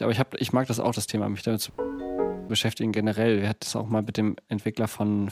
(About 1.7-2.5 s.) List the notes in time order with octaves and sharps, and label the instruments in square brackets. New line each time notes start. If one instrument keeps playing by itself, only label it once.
[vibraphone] C#4 [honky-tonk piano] A4 B4
[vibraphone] F#4 A#4 D#5 F#5
[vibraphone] F#3 [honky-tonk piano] G#4 A#4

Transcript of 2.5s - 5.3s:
beschäftigen generell. Wir hatten das auch mal mit dem Entwickler von,